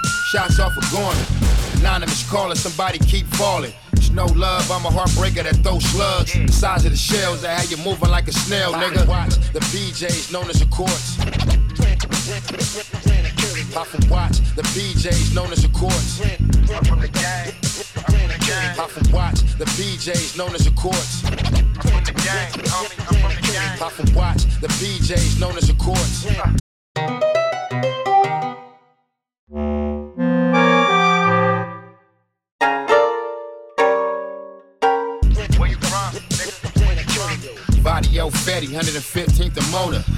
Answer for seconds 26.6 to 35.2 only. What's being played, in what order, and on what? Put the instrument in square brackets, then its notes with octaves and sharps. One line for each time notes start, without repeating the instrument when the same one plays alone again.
[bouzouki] D#3
B3
D#5
E5
F#5
B2
C5
G4
D#3
B3
[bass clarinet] D2
[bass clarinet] F3 [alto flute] B3
[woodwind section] A#4 C#5 G#5 [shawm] D6
[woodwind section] F3 G4 [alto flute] F#5
[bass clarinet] A2 [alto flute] C5
[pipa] C#3 F5 G#5 A#5
F4 A4 A#4 D5
G3 C#4 A#4 C#5
C#4 A#4 G5 B5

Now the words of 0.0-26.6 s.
shots off a Gorman. Anonymous calling, somebody keep falling. It's no love, I'm a heartbreaker that throws slugs. The size of the shells that have you moving like a snail, nigga. The PJ's known as the courts. Pop from watch, the PJ's known as the courts. I'm from the gang. I'm from the gang. Pop watch, the PJ's known as the courts. I'm from the gang, homie. I'm from the gang. Pop from watch, the PJ's known as the courts.